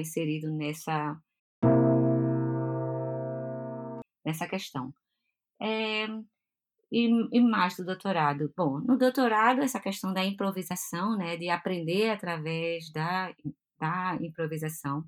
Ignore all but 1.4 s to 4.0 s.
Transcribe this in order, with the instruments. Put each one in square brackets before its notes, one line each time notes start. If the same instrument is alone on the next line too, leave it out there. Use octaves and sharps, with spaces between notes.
[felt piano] C3 A#3 E4